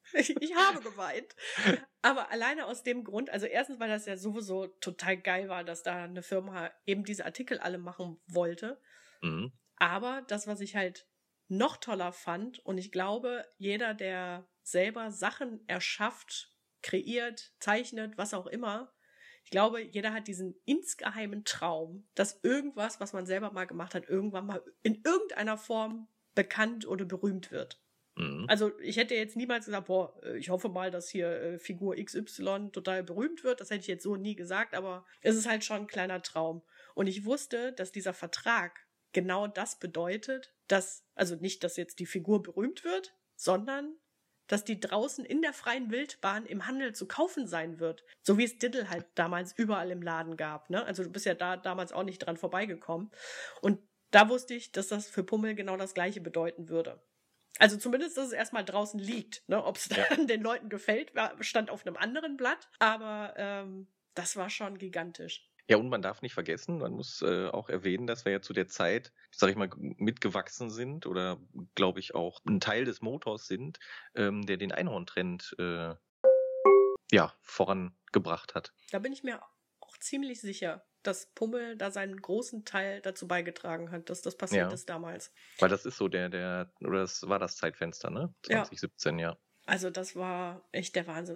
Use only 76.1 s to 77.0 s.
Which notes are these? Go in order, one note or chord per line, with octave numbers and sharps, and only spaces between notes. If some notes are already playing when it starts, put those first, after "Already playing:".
C5
G4